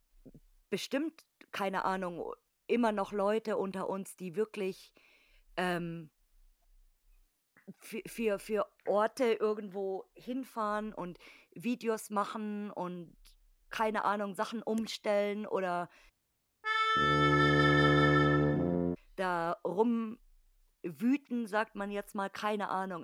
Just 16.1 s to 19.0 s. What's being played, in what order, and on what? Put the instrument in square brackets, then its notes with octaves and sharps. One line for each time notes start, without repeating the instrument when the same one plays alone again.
[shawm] A4
[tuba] D2
F2